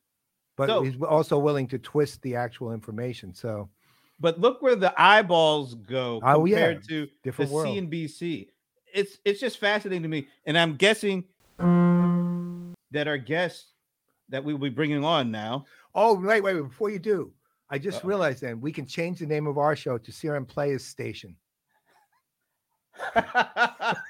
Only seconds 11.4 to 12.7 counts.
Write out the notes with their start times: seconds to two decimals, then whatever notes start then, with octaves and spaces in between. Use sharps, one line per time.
11.60 F3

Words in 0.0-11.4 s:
But so- he's also willing to twist the actual information. So But look where the eyeballs go Oh, yeah. compared to different the world. CNBC. It's it's just fascinating to me, and I'm guessing